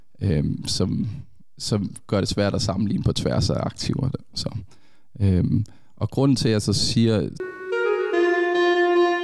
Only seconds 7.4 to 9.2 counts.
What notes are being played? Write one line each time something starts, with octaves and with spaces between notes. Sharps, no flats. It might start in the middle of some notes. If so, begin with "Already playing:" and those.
Already playing: F#4
A#4
G#4
F#4
F4
F4
F4
F4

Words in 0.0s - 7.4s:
øh, som, som gør det svært at sammenligne på tværs af aktiver. Så, øhm, og grunden til, at jeg så siger,